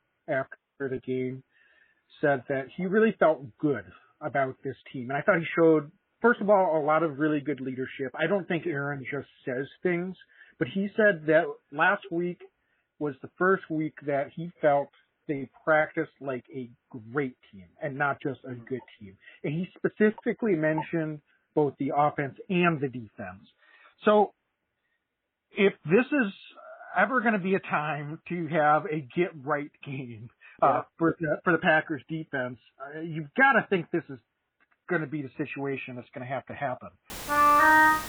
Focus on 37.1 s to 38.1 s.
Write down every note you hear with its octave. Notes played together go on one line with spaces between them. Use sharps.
D4
D#4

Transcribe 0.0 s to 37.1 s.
after the game said that he really felt good about this team. And I thought he showed, first of all, a lot of really good leadership. I don't think Aaron just says things, but he said that last week was the first week that he felt they practiced like a great team and not just a good team. And he specifically mentioned both the offense and the defense. So if this is ever going to be a time to have a get right game, uh, for the, for the Packers defense, uh, you've got to think this is going to be the situation that's going to have to happen.